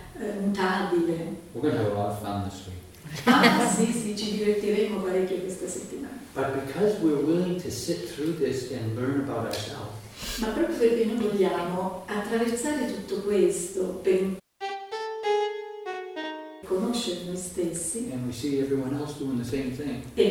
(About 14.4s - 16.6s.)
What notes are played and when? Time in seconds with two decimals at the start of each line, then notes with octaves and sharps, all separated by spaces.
14.61 G4
14.92 A4
15.24 G#4
15.86 F#4
16.16 D#4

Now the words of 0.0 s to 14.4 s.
eh, mutabile. We're going to have a lot of fun this week. Ah sì, sì, ci divertiremo parecchio questa settimana. But because we're willing to sit through this and learn about ourselves, Ma proprio perché noi vogliamo attraversare tutto questo per